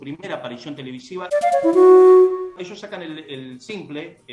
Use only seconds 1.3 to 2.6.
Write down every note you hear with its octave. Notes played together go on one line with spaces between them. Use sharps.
D5
F5
C#5
E4
F#4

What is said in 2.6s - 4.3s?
Ellos sacan el, simple,